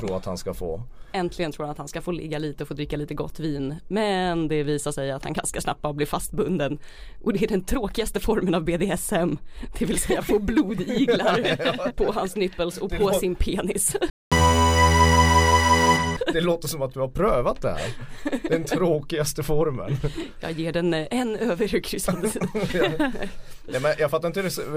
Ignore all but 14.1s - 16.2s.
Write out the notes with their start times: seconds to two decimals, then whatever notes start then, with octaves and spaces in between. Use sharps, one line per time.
14.32 E2 B5